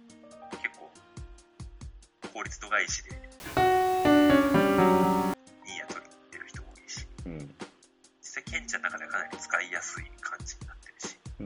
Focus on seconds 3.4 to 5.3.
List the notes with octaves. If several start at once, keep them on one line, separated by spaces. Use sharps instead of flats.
F#4
D4
C#4
G3
F#3
F#3